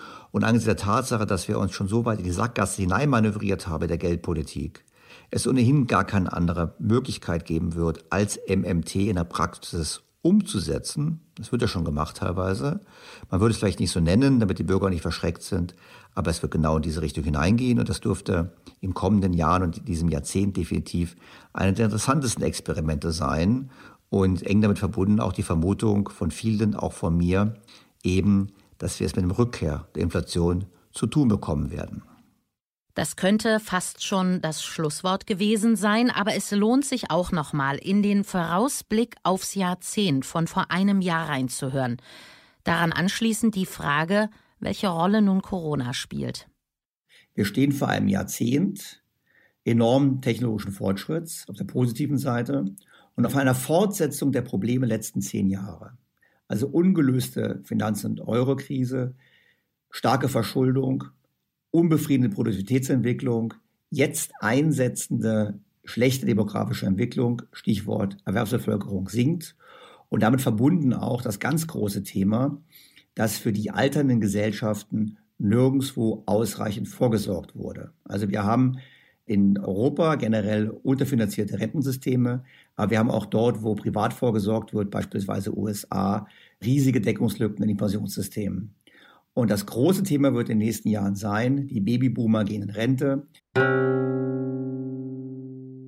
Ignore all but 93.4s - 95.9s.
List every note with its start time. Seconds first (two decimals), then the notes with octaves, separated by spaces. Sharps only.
93.56 C3 C#4